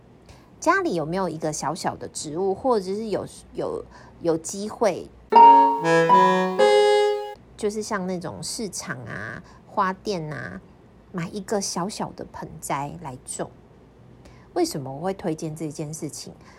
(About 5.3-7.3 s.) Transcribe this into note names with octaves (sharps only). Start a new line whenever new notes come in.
C#4 A4 A#5
E3
F#3 B5
G#4 C5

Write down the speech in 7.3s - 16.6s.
就是像那种市场啊、花店啊，买一个小小的盆栽来种。为什么我会推荐这件事情？